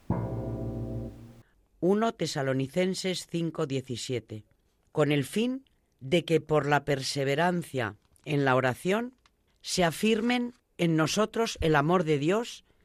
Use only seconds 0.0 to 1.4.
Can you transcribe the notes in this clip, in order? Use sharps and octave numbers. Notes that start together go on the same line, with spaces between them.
A#1 A2 C3